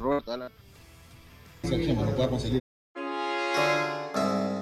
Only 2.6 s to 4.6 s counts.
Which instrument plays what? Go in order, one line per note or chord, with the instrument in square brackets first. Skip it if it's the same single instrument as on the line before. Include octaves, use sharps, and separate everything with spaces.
[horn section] C#4 F4 G#4
[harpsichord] D3 F#4
C2 G#2 E5